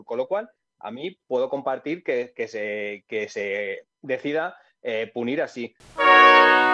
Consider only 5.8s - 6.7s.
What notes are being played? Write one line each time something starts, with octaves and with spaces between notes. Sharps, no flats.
B3 D#4 F#4 A#4 C#5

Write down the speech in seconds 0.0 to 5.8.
Con lo cual, a mí puedo compartir que, se, que se decida eh, punir así.